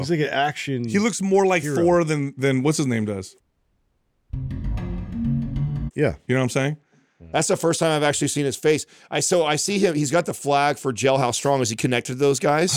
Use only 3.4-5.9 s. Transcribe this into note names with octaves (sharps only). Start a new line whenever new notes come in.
C3
F1
G#1
F3
G2
A#3
C#3
D1
D3
A#1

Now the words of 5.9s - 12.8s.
yeah. You know what I'm saying? That's the first time I've actually seen his face. I so I see him. He's got the flag for Jailhouse Strong. Is he connected to those guys?